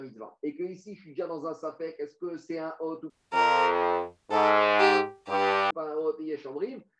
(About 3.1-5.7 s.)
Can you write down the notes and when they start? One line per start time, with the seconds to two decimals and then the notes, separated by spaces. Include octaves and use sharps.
3.34 F2 A#4
4.31 G#2 A4
4.80 G4
5.28 G2 G4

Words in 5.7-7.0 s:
pas un hot, et yeshambrim.